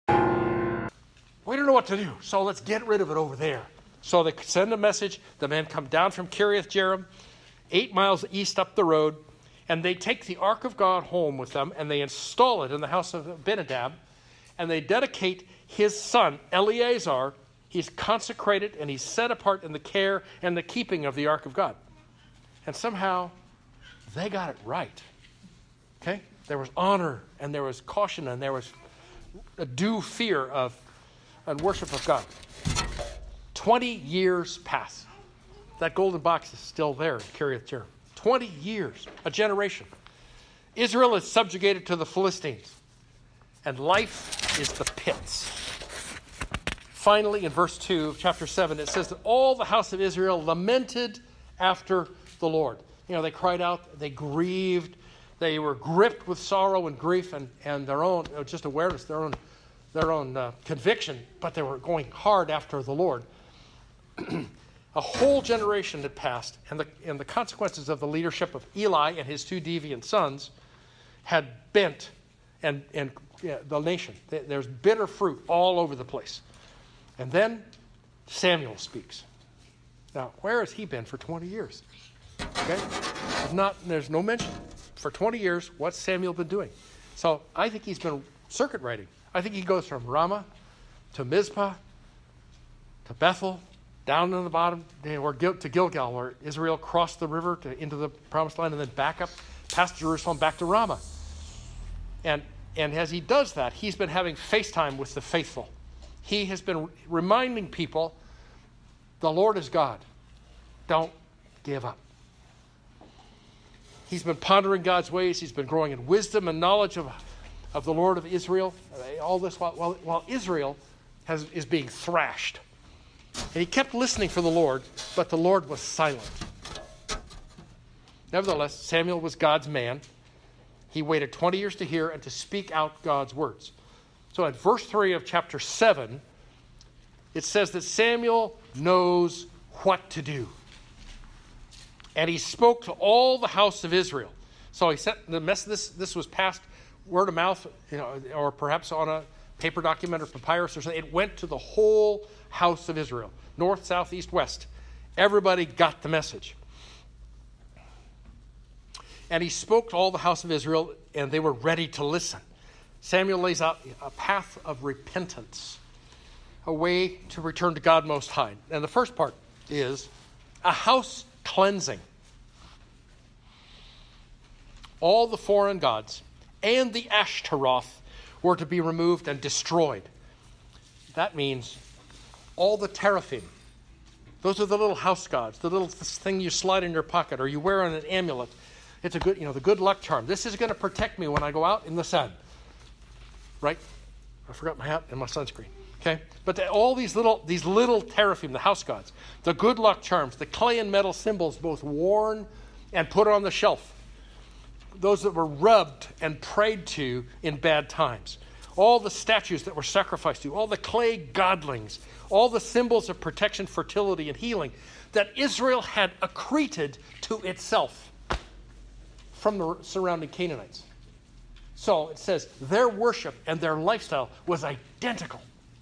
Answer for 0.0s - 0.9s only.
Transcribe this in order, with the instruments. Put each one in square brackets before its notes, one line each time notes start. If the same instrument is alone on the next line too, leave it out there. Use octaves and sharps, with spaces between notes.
[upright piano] F#1 B1 A2 [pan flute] F4 [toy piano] G#5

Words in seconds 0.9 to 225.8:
We don't know what to do, so let's get rid of it over there. So they send a message. The men come down from Kiriath Jearim, eight miles east up the road, and they take the Ark of God home with them, and they install it in the house of Abinadab, and they dedicate his son, Eleazar, He's consecrated and he's set apart in the care and the keeping of the ark of God. And somehow they got it right. Okay? There was honor and there was caution and there was a due fear of and worship of God. 20 years pass. That golden box is still there in Kiriath Jearim. 20 years, a generation. Israel is subjugated to the Philistines, and life is the pits finally, in verse 2 of chapter 7, it says that all the house of Israel lamented after the Lord. You know, they cried out, they grieved, they were gripped with sorrow and grief and, and their own, just awareness, their own, their own uh, conviction, but they were going hard after the Lord. a whole generation had passed, and the, and the consequences of the leadership of Eli and his two deviant sons had bent and, and yeah, the nation. There's bitter fruit all over the place. And then Samuel speaks. Now, where has he been for 20 years? Okay? There's, not, there's no mention. For 20 years, what's Samuel been doing? So I think he's been circuit riding. I think he goes from Ramah to Mizpah to Bethel, down to the bottom, or to Gilgal, where Israel crossed the river to, into the promised land, and then back up past Jerusalem back to Ramah. And, and as he does that, he's been having FaceTime with the faithful he has been reminding people the Lord is God. Don't give up. He's been pondering God's ways. He's been growing in wisdom and knowledge of, of the Lord of Israel. All this while, while, while Israel has, is being thrashed. And he kept listening for the Lord, but the Lord was silent. Nevertheless, Samuel was God's man. He waited 20 years to hear and to speak out God's words. So at verse 3 of chapter 7, it says that Samuel knows what to do. And he spoke to all the house of Israel. So he sent the message, this this was passed word of mouth, you know, or perhaps on a paper document or papyrus or something. It went to the whole house of Israel, north, south, east, west. Everybody got the message. And he spoke to all the house of Israel, and they were ready to listen. Samuel lays out a path of repentance, a way to return to God Most High. And the first part is a house cleansing. All the foreign gods and the Ashtaroth were to be removed and destroyed. That means all the teraphim. Those are the little house gods, the little thing you slide in your pocket or you wear on an amulet. It's a good, you know, the good luck charm. This is going to protect me when I go out in the sun right? I forgot my hat and my sunscreen. Okay, but the, all these little these little teraphim, the house gods, the good luck charms, the clay and metal symbols, both worn and put on the shelf. Those that were rubbed and prayed to in bad times. All the statues that were sacrificed to, all the clay godlings, all the symbols of protection, fertility, and healing that Israel had accreted to itself from the surrounding Canaanites. So it says their worship and their lifestyle was identical